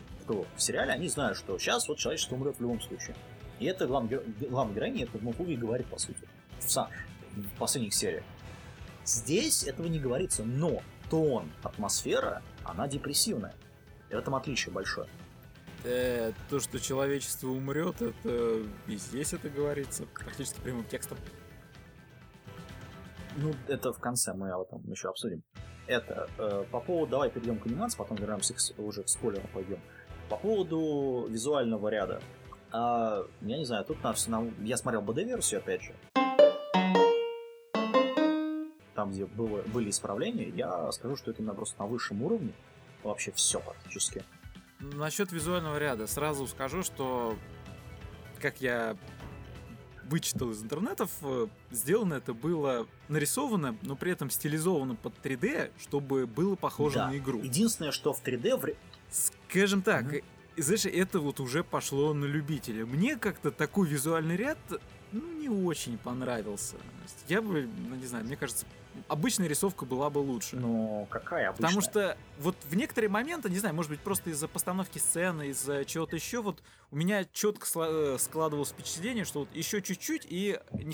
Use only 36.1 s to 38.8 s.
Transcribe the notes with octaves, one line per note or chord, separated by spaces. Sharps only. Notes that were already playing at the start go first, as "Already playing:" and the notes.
C4
D5
F#3
A#4
A3
C4
D#4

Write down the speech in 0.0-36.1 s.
кто в сериале, они знают, что сейчас вот человечество умрет в любом случае. И это главный, главный героиня, это в Муфлуве говорит, по сути, в, са- в последних сериях. Здесь этого не говорится, но тон, атмосфера, она депрессивная. И в этом отличие большое. Э, то, что человечество умрет, это и здесь это говорится практически прямым текстом. Ну, это в конце мы об этом еще обсудим. Это э, по поводу, давай перейдем к анимации, потом вернемся к, уже к спойлерам пойдем. По поводу визуального ряда. А, я не знаю, тут на, на- я смотрел БД-версию, опять же,